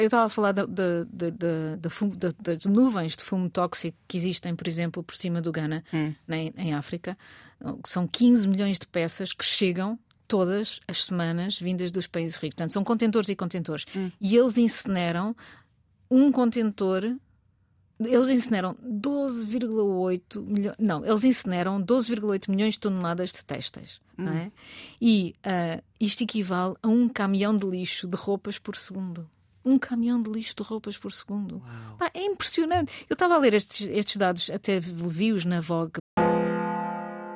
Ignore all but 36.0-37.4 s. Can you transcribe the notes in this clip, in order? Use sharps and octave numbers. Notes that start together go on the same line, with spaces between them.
F3 G#3 B3